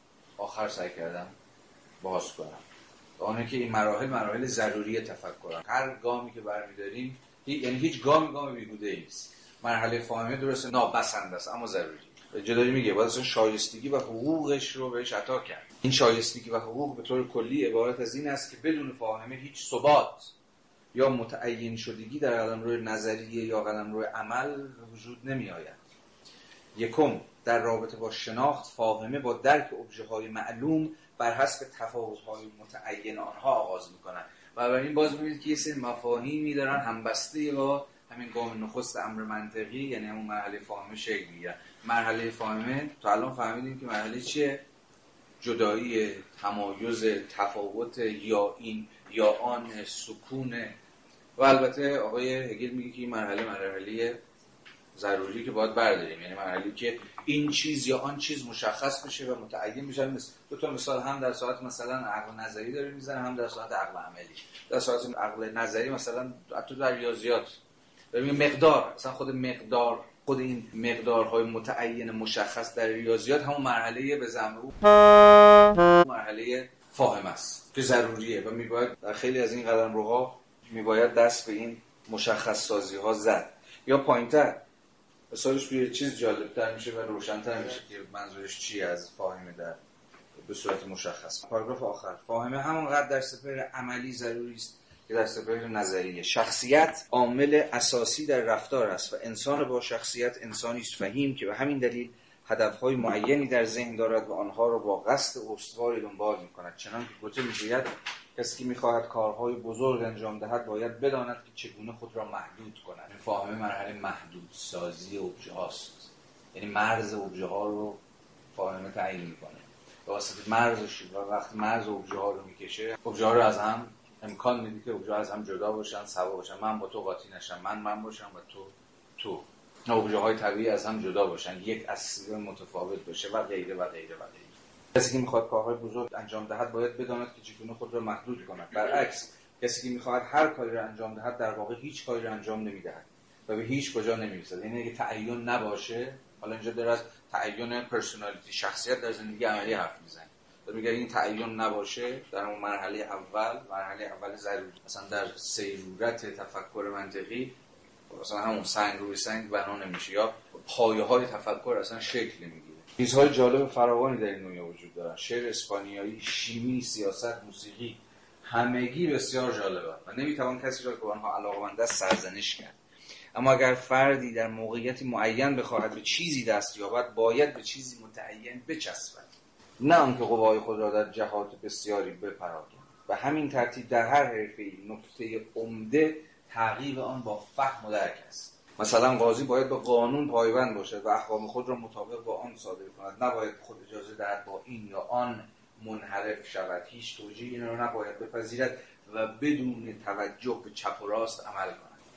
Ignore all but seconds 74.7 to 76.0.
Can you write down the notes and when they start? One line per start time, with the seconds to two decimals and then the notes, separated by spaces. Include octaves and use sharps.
74.84 G#3
75.78 F3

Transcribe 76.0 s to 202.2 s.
مرحله فاهم است. که ضروریه و میباید در خیلی از این قدم روها میباید دست به این مشخص سازی ها زد. یا پایینتر مثالش به چیز جالبتر میشه و روشنتر میشه. که منظورش چی از فاهمه در به صورت مشخص؟ پاراگراف آخر. فاهمه همونقدر در سپر عملی ضروری است. که سپر نظریه. شخصیت عامل اساسی در رفتار است و انسان با شخصیت انسانی است. فهیم که به همین دلیل هدفهای معینی در ذهن دارد و آنها را با قصد استواری دنبال می کند چنان که گوته می‌گوید کسی که می‌خواهد کارهای بزرگ انجام دهد باید بداند که چگونه خود را محدود کند. فاهمه مرحله محدود سازی ابژه هاست یعنی مرز ابژه ها رو فاهمه تعیین می‌کنه. به واسطه مرزش و وقتی مرز ابژه ها رو می‌کشه ابژه رو از هم امکان میده که ابژه از هم جدا باشن سوا باشن. من با تو قاطی نشم. من من باشم و تو تو. ابژه های طبیعی از هم جدا باشن. یک اصل متفاوت باشه و غیره و غیره و غیره. کسی که می‌خواد کارهای بزرگ انجام دهد باید بداند که چگونه خود را محدود کند. برعکس کسی که می‌خواهد هر کاری را انجام دهد در واقع هیچ کاری را انجام نمی‌دهد و به هیچ کجا نمی‌رسد. یعنی اگه تعین نباشه حالا اینجا در از تعین پرسونالیتی شخصیت در زندگی عملی حرف می‌زنه. میگه این تعین نباشه در اون مرحله اول مرحله اول ضروری مثلا در سیرورت تفکر منطقی مثلا همون سنگ روی سنگ بنا نمیشه یا پایه های تفکر اصلا شکل نمی‌گیره. چیزهای جالب فراوانی در این دنیا وجود دارن. شعر اسپانیایی شیمی سیاست موسیقی همگی بسیار جالبه. و نمی‌توان کسی را که آنها علاقمند است سرزنش کرد. اما اگر فردی در موقعیتی معین بخواهد به چیزی دست یابد باید به چیزی متعین بچسبد. نه آنکه قوای خود را در جهات بسیاری بپراگند. و همین ترتیب در هر حرفه نکته عمده تعقیب آن با فهم و درک است. مثلا قاضی باید به قانون پایبند باشد و احکام خود را مطابق با آن صادر کند. نباید خود اجازه دهد با این یا آن منحرف شود. هیچ توجیه این را نباید بپذیرد و بدون توجه به چپ و راست عمل کند.